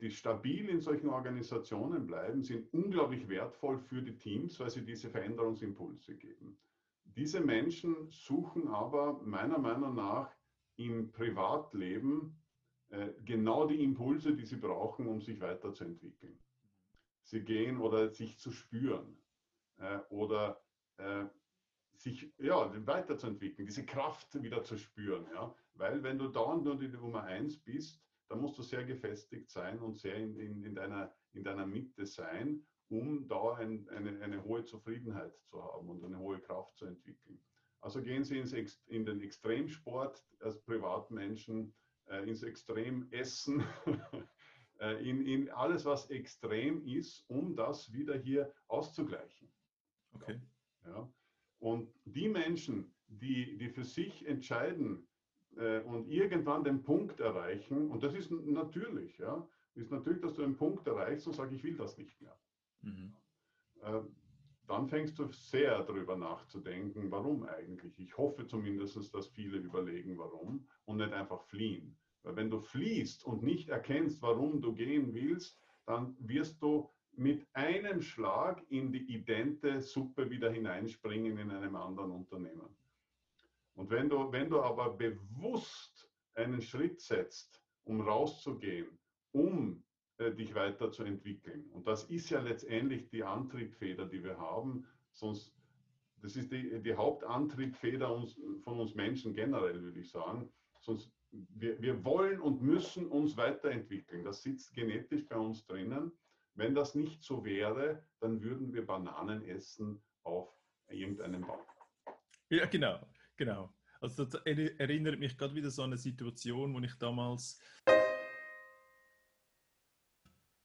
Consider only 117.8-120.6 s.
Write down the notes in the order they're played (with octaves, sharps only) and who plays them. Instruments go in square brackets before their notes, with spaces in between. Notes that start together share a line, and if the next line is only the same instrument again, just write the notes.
[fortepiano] C5 D#5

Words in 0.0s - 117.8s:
die stabil in solchen Organisationen bleiben, sind unglaublich wertvoll für die Teams, weil sie diese Veränderungsimpulse geben. Diese Menschen suchen aber meiner Meinung nach im Privatleben äh, genau die Impulse, die sie brauchen, um sich weiterzuentwickeln. Sie gehen oder sich zu spüren äh, oder äh, sich ja, weiterzuentwickeln, diese Kraft wieder zu spüren. Ja? Weil wenn du dauernd nur die Nummer eins bist, dann musst du sehr gefestigt sein und sehr in, in, in, deiner, in deiner Mitte sein um da ein, eine, eine hohe Zufriedenheit zu haben und eine hohe Kraft zu entwickeln. Also gehen Sie ins, in den Extremsport als Privatmenschen, äh, ins Extremessen, äh, in, in alles, was extrem ist, um das wieder hier auszugleichen. Okay. Ja. Und die Menschen, die, die für sich entscheiden äh, und irgendwann den Punkt erreichen, und das ist natürlich, ja, ist natürlich, dass du einen Punkt erreichst und sagst, ich will das nicht mehr. Mhm. Äh, dann fängst du sehr darüber nachzudenken, warum eigentlich. Ich hoffe zumindest, dass viele überlegen, warum und nicht einfach fliehen. Weil wenn du fliehst und nicht erkennst, warum du gehen willst, dann wirst du mit einem Schlag in die idente Suppe wieder hineinspringen in einem anderen Unternehmen. Und wenn du, wenn du aber bewusst einen Schritt setzt, um rauszugehen, um äh, dich weiterzuentwickeln, und das ist ja letztendlich die Antriebfeder, die wir haben, sonst, das ist die, die Hauptantriebfeder uns, von uns Menschen generell, würde ich sagen, sonst wir, wir wollen und müssen uns weiterentwickeln. Das sitzt genetisch bei uns drinnen. Wenn das nicht so wäre, dann würden wir Bananen essen auf irgendeinem Baum. Ja, genau, genau. Also das erinnert mich gerade wieder so an eine Situation, wo ich damals